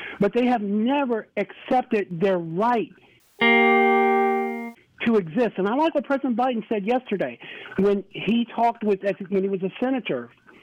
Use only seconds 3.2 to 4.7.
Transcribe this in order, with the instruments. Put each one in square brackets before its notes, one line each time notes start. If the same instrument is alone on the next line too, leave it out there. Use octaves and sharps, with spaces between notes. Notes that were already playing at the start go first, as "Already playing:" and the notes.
[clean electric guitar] A#3 [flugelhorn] G4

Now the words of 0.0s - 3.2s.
but they have never accepted their right